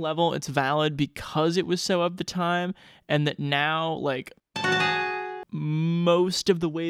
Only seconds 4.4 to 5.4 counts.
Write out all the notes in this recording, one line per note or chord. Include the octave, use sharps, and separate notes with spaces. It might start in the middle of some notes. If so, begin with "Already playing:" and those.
A5
F#4
A5
G#4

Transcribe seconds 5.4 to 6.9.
most of the way